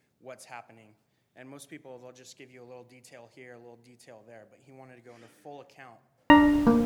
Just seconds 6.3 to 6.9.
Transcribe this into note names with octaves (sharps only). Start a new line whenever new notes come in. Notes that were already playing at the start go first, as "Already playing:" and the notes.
Already playing: D4 A#5
A#3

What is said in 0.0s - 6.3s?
what's happening and most people, they'll just give you a little detail here, a little detail there, but he wanted to go into full account